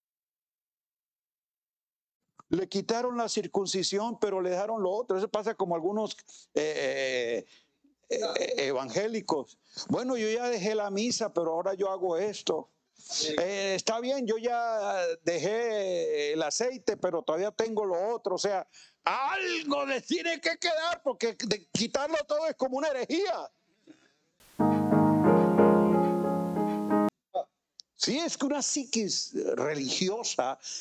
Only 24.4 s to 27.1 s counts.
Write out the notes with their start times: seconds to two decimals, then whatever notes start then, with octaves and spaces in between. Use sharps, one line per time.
24.59 G#2 D#3 A#3 D#4 G#4
24.91 G#2 D#3 A#3 D#4 G#4
25.24 F3 G#3 C#4 A#4
25.58 F3 G#3 C#4 A#4
25.90 F3 C#4 G#4
26.24 F3 C#4 G#4
26.56 G#3 D#4 G#4
26.89 G#3 D#4 G#4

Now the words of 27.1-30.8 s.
Sí, es que una psiquis religiosa